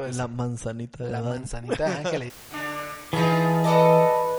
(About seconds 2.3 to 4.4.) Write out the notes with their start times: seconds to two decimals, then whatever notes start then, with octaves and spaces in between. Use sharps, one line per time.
2.51 D3 D4
3.13 E3 D#4 F4 G#4 A5
3.64 A4 B4 D5 D#5 A5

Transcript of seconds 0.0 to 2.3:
así. la manzanita de la Adán. manzanita que le